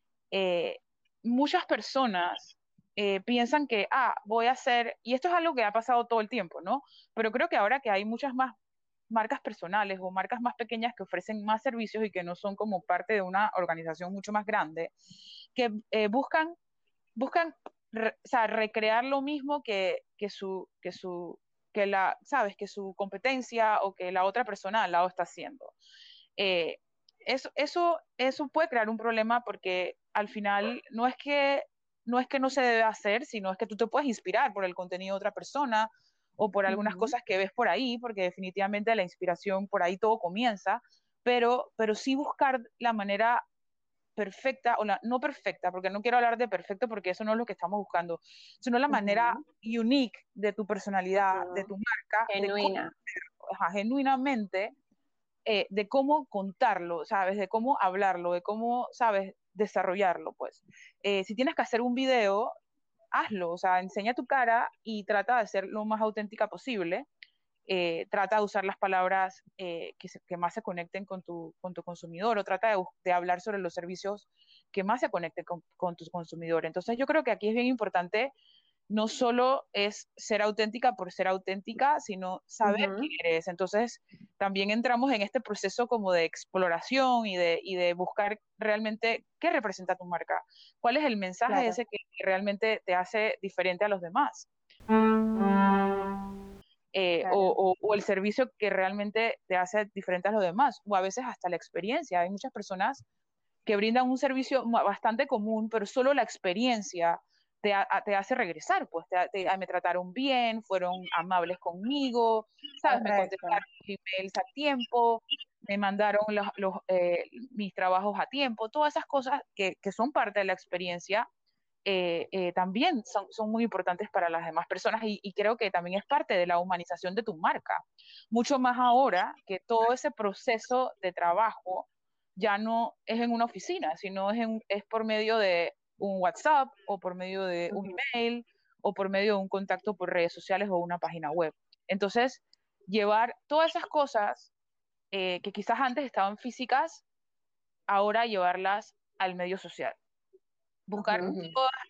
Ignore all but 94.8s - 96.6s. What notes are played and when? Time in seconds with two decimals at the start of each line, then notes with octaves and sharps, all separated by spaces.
94.89 A3
95.40 G3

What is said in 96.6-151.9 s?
Eh, o, el servicio que realmente te hace diferente a los demás, o a veces hasta la experiencia. Hay muchas personas que brindan un servicio bastante común, pero solo la experiencia te, te hace regresar, pues te, me trataron bien, fueron amables conmigo, ¿sabes? Me contestaron emails a tiempo, me mandaron los, eh, mis trabajos a tiempo, todas esas cosas que, que son parte de la experiencia eh, eh, también son, son, muy importantes para las demás personas y, creo que también es parte de la humanización de tu marca. Mucho más ahora que todo ese proceso de trabajo ya no es en una oficina, sino es, es por medio de un WhatsApp o por medio de un email o por medio de un contacto por redes sociales o una página web. Entonces, llevar todas esas cosas eh, que quizás antes estaban físicas, ahora llevarlas al medio social buscar